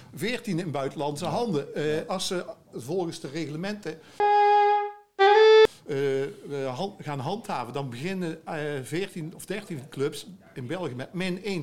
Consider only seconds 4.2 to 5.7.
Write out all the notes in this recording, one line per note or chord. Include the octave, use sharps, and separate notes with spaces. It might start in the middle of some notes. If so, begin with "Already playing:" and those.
Already playing: G#4
G4
G#4
A4